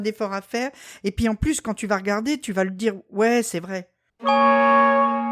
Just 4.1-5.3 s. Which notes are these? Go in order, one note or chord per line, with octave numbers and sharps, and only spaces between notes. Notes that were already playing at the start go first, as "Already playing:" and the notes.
A#3 C#5 G#5 C#6 D#6